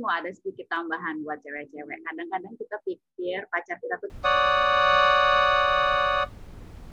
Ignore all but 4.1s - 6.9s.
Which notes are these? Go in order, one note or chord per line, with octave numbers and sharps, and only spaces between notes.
C#5 D5 F#5 D#6